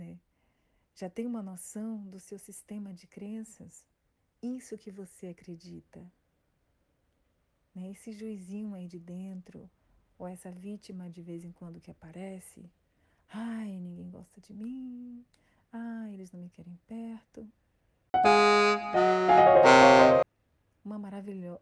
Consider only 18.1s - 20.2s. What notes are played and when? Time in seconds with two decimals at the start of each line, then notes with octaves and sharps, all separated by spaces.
18.14 F#5
18.24 G#3 F5 G#5
18.94 F#3 D#5 F#5
19.29 F5 G#5
19.37 D#5 F#5
19.46 C#5 F5
19.55 C5 D#5
19.64 C3 A#4 C#5
19.81 C#5 F5
19.99 C5 D#5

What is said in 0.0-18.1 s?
né? Já tem uma noção do seu sistema de crenças? Isso que você acredita? Né? Esse juizinho aí de dentro, ou essa vítima de vez em quando que aparece, Ai, ninguém gosta de mim. Ai, eles não me querem perto.